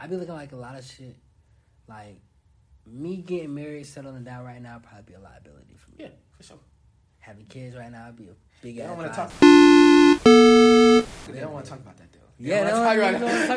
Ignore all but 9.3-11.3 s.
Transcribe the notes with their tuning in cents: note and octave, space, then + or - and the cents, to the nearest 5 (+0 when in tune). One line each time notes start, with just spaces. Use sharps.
D4 +0 F4 +15
B3 -40 A4 +0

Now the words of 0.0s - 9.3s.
I be looking like a lot of shit. Like me getting married, settling down right now, probably be a liability for me. Yeah, for sure. Having kids right now, I'd be a big. They don't ass want to talk.